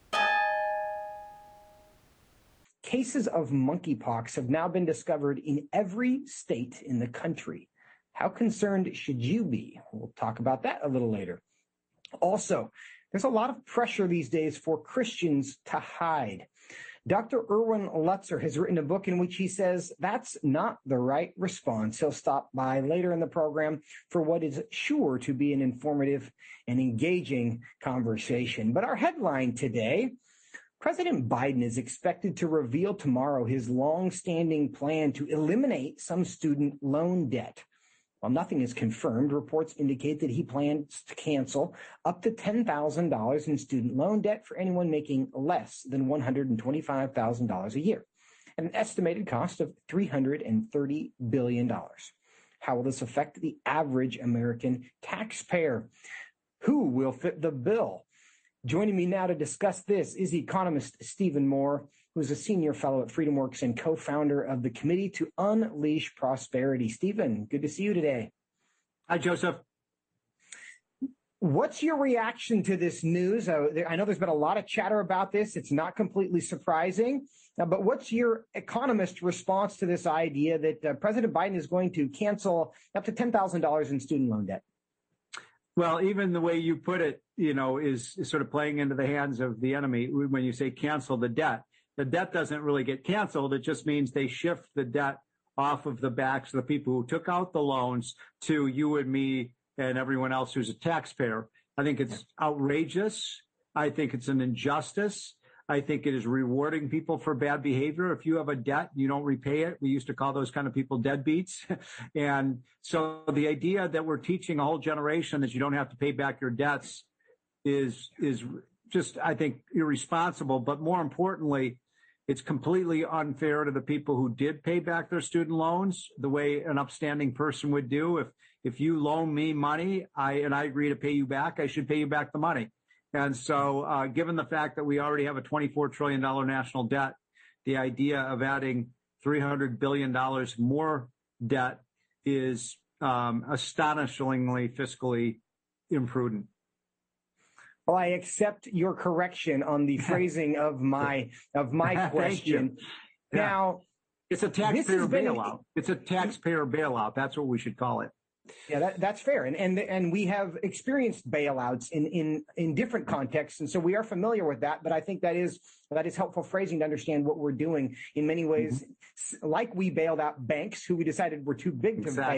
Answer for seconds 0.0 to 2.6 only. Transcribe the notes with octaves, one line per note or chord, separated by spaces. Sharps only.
D#5 G#5 A5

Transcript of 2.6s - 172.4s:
cases of monkeypox have now been discovered in every state in the country. How concerned should you be? We'll talk about that a little later. Also, there's a lot of pressure these days for Christians to hide. Dr. Erwin Lutzer has written a book in which he says that's not the right response. He'll stop by later in the program for what is sure to be an informative and engaging conversation. But our headline today President Biden is expected to reveal tomorrow his long-standing plan to eliminate some student loan debt. While nothing is confirmed, reports indicate that he plans to cancel up to $10,000 in student loan debt for anyone making less than $125,000 a year, at an estimated cost of $330 billion. How will this affect the average American taxpayer? Who will fit the bill? Joining me now to discuss this is economist Stephen Moore who is a senior fellow at FreedomWorks and co-founder of the Committee to Unleash Prosperity. Stephen, good to see you today. Hi, Joseph. What's your reaction to this news? Uh, I know there's been a lot of chatter about this. It's not completely surprising. Uh, but what's your economist response to this idea that uh, President Biden is going to cancel up to $10,000 in student loan debt? Well, even the way you put it, you know, is, is, sort of playing into the hands of the enemy when you say cancel the debt the debt doesn't really get canceled. It just means they shift the debt off of the backs of the people who took out the loans to you and me and everyone else who's a taxpayer. I think it's outrageous. I think it's an injustice. I think it is rewarding people for bad behavior. If you have a debt, you don't repay it. We used to call those kind of people deadbeats. and so the idea that we're teaching a whole generation that you don't have to pay back your debts is, is just, I think, irresponsible. But more importantly, it's completely unfair to the people who did pay back their student loans the way an upstanding person would do. If, if you loan me money, I, and I agree to pay you back, I should pay you back the money. And so, uh, given the fact that we already have a $24 trillion national debt, the idea of adding $300 billion more debt is um, astonishingly fiscally imprudent. Well, I accept your correction on the phrasing of my of my question. Yeah. Now, it's a taxpayer bailout. It's a taxpayer bailout. That's what we should call it. Yeah, that, that's fair. And, and, and we have experienced bailouts in, in, in different contexts. And so we are familiar with that. But I think that is, that is helpful phrasing to understand what we're doing in many ways, mm-hmm. like we bailed out banks who we decided were too big to exactly.